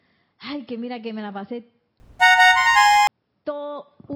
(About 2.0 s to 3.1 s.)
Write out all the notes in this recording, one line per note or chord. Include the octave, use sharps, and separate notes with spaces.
F#5 A#5
F#5 A#5
C6
A#5
G#5 C6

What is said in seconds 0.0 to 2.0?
Ay, que mira que me la pasé